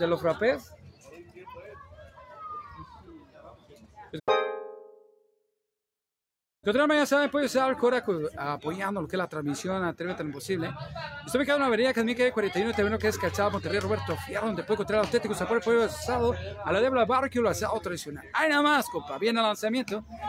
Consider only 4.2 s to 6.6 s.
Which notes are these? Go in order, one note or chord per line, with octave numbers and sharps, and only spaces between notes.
G#4 A4 C5 D#5 G5 D#6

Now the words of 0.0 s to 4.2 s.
de los frappés. Pues